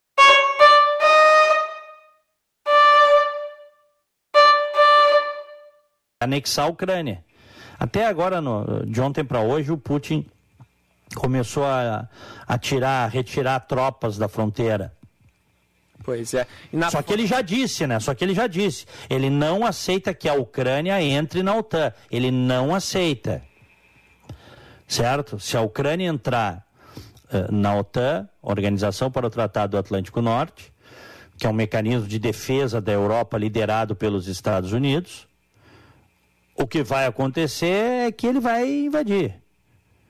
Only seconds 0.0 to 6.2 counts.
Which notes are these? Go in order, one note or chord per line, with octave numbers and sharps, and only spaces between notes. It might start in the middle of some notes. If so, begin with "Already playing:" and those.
C#5
D5
D#5
D5
D5
D5